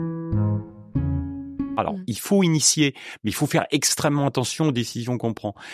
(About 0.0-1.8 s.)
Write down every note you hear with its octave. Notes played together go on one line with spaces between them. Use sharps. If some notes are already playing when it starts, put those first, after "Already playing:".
Already playing: E3
G#2
E2 C#3 C#4
C#4